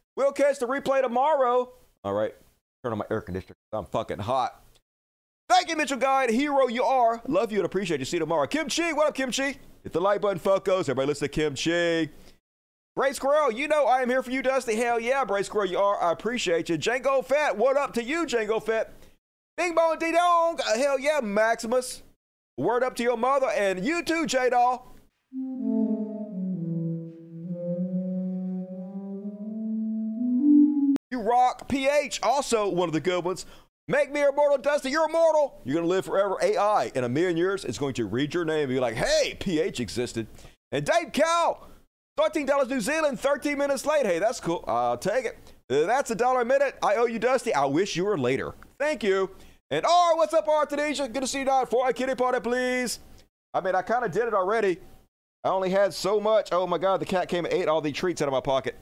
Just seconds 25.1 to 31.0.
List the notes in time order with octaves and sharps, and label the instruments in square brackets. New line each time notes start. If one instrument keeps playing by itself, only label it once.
[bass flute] C4
A3
G#3
F#3
E3
E3
F#3
F3
F#3
G3
G#3
A3
B3
D4
C#4